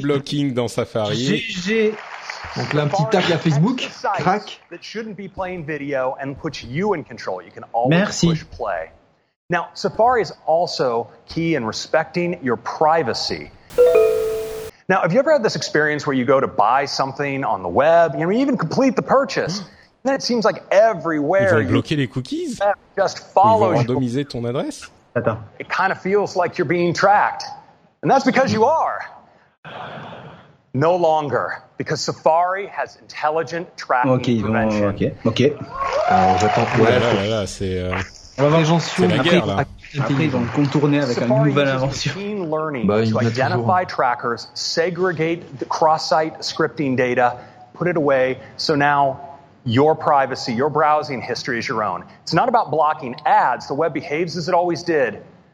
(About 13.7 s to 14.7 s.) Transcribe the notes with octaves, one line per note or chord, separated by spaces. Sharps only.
B4
E5
A4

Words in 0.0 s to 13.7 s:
blocking dans Safari. GG. Donc là, un petit tag à Facebook, crac. that shouldn't be playing video and puts you in control. You can always Merci. Now, Safari is also key in respecting your privacy.